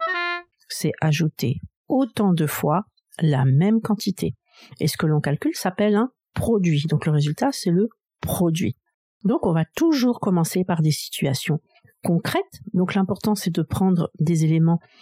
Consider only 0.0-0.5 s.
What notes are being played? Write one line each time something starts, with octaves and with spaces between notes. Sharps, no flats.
E5
F#4
F4